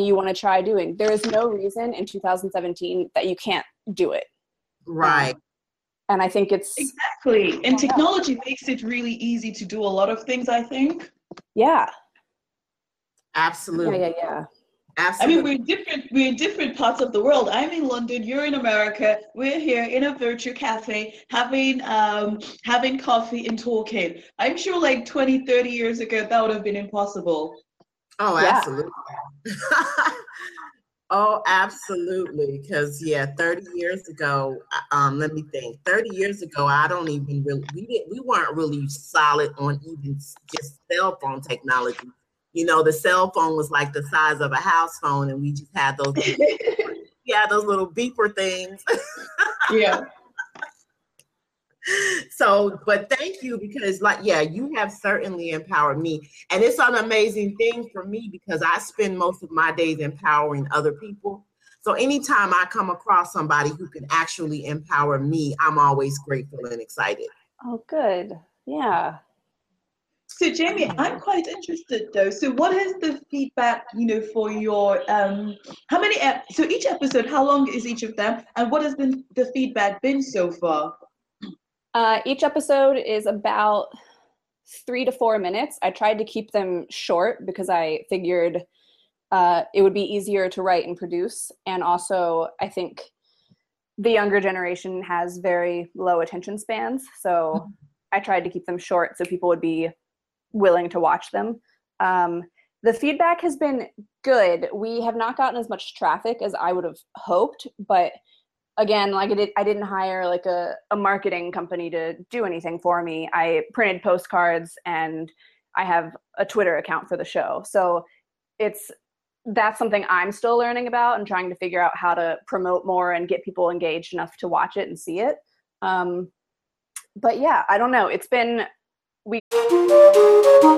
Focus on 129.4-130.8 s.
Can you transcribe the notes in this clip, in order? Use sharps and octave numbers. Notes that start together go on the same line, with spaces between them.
A#4
F4
D5
G#4
C#5
D#4